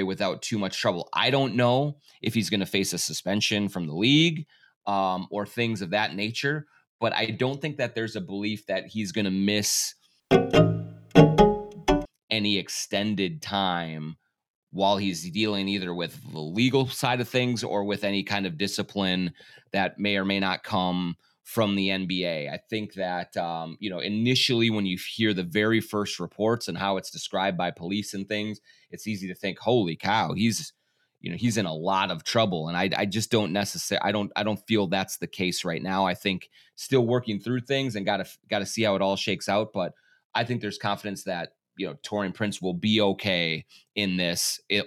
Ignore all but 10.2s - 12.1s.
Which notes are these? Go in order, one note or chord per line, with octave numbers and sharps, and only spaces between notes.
C3 A#3 F#4
A1 D3 D#4 F4 D#5
F#2 D3 D#3 F#3 A3 C#4
F#3 G#3 G#4
D4 F#4 A5 B5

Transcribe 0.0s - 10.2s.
without too much trouble. I don't know if he's going to face a suspension from the league um, or things of that nature, but I don't think that there's a belief that he's going to miss